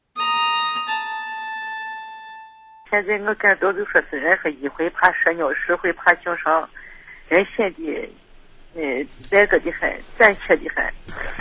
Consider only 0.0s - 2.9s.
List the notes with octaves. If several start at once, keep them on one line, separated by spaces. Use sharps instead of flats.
A#5 D#6
A5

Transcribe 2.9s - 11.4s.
现在我感到就说是人说一回怕蛇尿，十回怕井绳。人显得，呃，那个的很，胆怯的很。